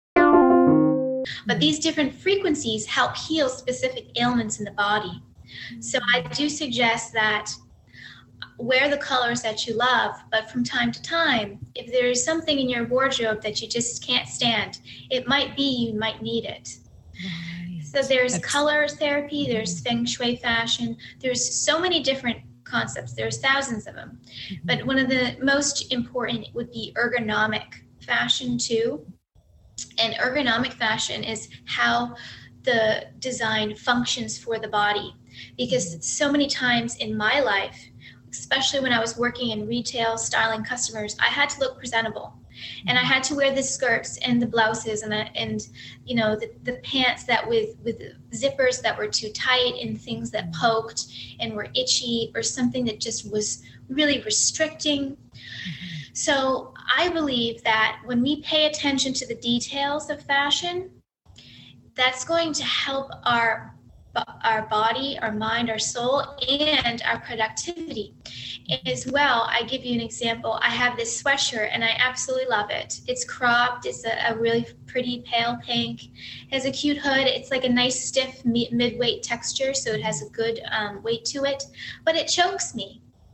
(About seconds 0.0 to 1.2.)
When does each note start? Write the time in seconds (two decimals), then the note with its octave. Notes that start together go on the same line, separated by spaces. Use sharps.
0.16 D4 F4
0.33 F4
0.42 C4
0.50 F4
0.67 D#3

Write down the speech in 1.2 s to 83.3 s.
But these different frequencies help heal specific ailments in the body. So I do suggest that wear the colors that you love, but from time to time, if there is something in your wardrobe that you just can't stand, it might be you might need it. So there's That's... color therapy, there's feng shui fashion, there's so many different concepts. There's thousands of them. Mm-hmm. But one of the most important would be ergonomic fashion, too. And ergonomic fashion is how the design functions for the body. Because so many times in my life, especially when I was working in retail, styling customers, I had to look presentable and I had to wear the skirts and the blouses and the, and you know the, the pants that with with zippers that were too tight and things that poked and were itchy or something that just was really restricting. So I believe that when we pay attention to the details of fashion, that's going to help our our body, our mind, our soul, and our productivity. As well, I give you an example. I have this sweatshirt and I absolutely love it. It's cropped, it's a, a really pretty pale pink, it has a cute hood. It's like a nice stiff mid weight texture, so it has a good um, weight to it, but it chokes me.